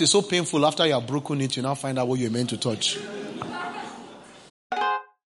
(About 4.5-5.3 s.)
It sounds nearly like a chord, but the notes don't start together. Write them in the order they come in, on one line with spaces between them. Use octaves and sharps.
F#5 G#4 C5